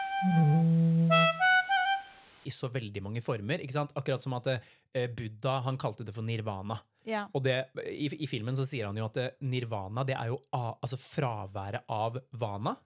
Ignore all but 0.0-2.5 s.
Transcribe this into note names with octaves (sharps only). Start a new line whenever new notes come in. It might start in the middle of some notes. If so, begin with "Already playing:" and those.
Already playing: G5
F#3
E3
D3
E3
E5
F#5
G5
F#5
G5